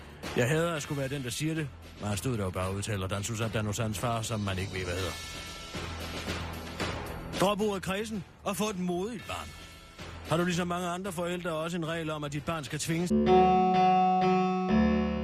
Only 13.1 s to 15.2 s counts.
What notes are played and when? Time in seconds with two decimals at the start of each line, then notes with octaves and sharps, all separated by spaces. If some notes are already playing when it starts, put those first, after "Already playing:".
Already playing: D2
13.27 F#3
13.74 F#3
14.22 F#3
14.69 D2